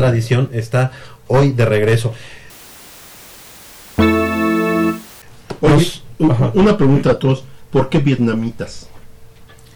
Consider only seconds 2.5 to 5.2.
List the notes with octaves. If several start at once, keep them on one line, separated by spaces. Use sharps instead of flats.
F2 A3 E4 C#6 E6 A6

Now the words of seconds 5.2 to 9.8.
Oye, una pregunta a todos. ¿Por qué vietnamitas?